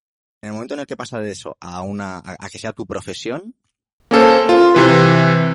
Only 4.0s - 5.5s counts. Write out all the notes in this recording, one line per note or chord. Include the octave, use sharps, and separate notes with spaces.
A#3 C#4 A4 C5
F4
C3 E3 B4